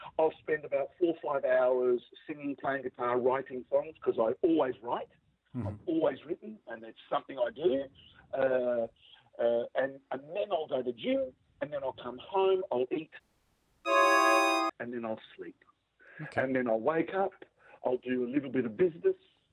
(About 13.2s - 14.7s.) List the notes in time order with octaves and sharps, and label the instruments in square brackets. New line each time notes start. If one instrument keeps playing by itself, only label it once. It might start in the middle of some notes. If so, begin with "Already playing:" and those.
[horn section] E4 F4 G4 [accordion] C#5 [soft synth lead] C6 [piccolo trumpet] D#6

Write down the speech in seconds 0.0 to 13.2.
I'll spend about four or five hours singing, playing guitar, writing songs because I always write. I've always written, and it's something I do. Uh, uh, and, and then I'll go to gym, and then I'll come home, I'll eat,